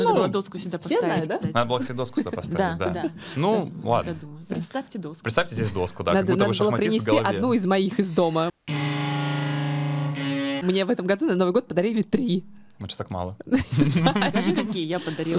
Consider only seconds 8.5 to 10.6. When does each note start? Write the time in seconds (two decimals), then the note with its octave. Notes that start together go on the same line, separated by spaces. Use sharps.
8.69 D3 G#4
10.16 C#3 C#4